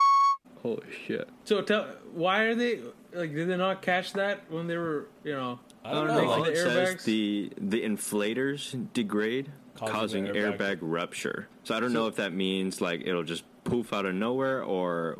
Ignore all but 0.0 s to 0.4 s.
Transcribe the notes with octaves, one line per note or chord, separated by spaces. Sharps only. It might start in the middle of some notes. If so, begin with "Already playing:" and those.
Already playing: C#6